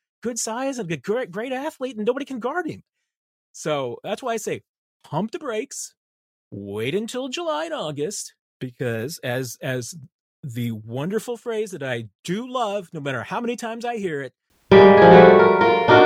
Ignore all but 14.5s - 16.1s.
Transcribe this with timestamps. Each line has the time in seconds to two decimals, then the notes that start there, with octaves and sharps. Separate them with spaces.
14.71 G3 G#3 A#3
14.97 F3 G#4
15.11 G3 A3 F#4
15.39 A#4
15.61 F4 A#4
15.88 D4 D#4 F#4 A#4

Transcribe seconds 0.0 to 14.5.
good size and a great, great athlete and nobody can guard him. So that's why I say pump the brakes, wait until July and August, because as, as the wonderful phrase that I do love, no matter how many times I hear it